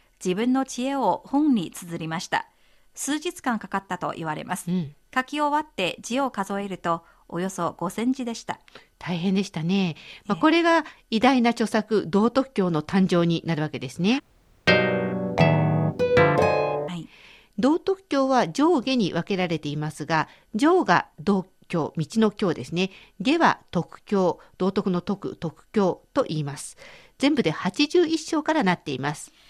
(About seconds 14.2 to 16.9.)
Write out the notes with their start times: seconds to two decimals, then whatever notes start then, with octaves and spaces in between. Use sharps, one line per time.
14.67 G2 B2 F#3 D4 D#4 A#4 C5
15.38 E2 A2 D#3 F#3 E5
15.99 B4
16.17 D3 F3 G3 C4 E4
16.38 B1 D3 D#4 C5 G#5